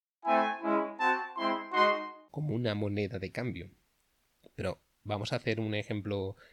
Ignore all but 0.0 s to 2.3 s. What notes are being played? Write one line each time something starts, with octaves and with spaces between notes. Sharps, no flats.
A3 C4 E4 G#5
G#3 C#4 E4
C4 F#4 A5
G#3 C4 E4 C6
G#3 D#4 F#4 C6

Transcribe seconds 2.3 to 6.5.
Como una moneda de cambio. Pero vamos a hacer un ejemplo